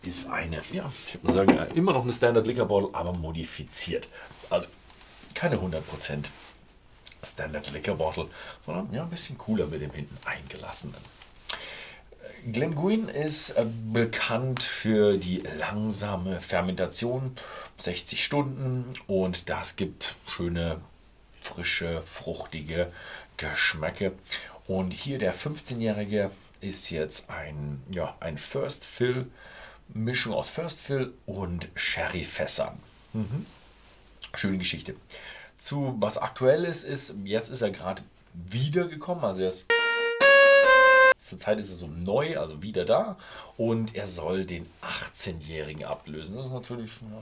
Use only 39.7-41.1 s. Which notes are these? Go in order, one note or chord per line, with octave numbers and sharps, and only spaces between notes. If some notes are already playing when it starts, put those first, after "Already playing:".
Already playing: A#4
C#5
C5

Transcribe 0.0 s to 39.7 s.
ist eine, ja, ich würde sagen, immer noch eine Standard Liquor Bottle, aber modifiziert. Also keine 100% Standard Liquor Bottle, sondern ja, ein bisschen cooler mit dem hinten eingelassenen. Glenguin ist äh, bekannt für die langsame Fermentation, 60 Stunden und das gibt schöne, frische, fruchtige Geschmäcke. Und hier der 15-Jährige ist jetzt ein, ja, ein First Fill, Mischung aus First Fill und Sherry-Fässern. Mhm. Schöne Geschichte. Zu was aktuelles ist, jetzt ist er gerade wiedergekommen. Also er ist,